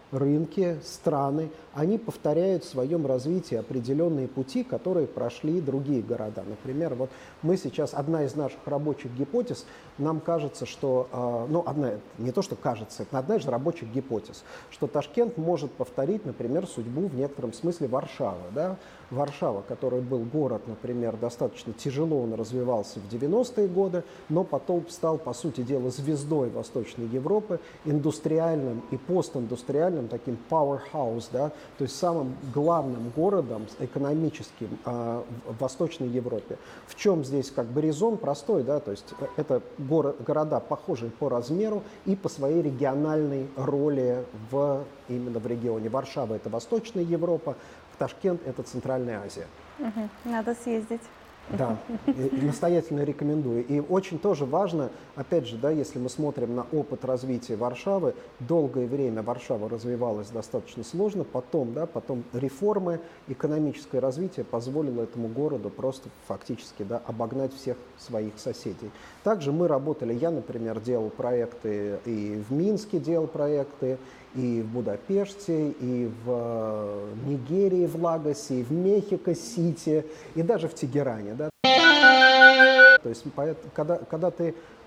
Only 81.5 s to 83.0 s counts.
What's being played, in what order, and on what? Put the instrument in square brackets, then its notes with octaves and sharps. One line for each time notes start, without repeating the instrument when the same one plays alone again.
[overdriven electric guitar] C4
E4
[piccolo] F#6
[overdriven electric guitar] D4
[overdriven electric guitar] C4 [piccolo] F#6
[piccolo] G6
F#6
G6
F#6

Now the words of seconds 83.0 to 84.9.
То есть, когда, когда ты